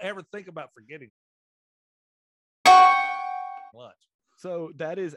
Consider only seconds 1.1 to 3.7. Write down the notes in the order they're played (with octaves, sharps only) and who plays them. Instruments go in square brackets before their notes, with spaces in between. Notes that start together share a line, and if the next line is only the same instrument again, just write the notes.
[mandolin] F#5 G5 C#6